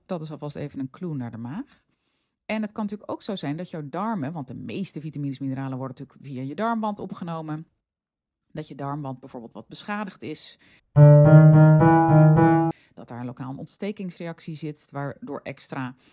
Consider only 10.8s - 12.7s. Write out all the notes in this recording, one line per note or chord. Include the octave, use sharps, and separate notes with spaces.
D3
D#3
D#3
E3
D#3
E3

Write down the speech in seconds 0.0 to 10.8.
Dat is alvast even een clue naar de maag. En het kan natuurlijk ook zo zijn dat jouw darmen, want de meeste vitamines en mineralen worden natuurlijk via je darmband opgenomen dat je darmband bijvoorbeeld wat beschadigd is,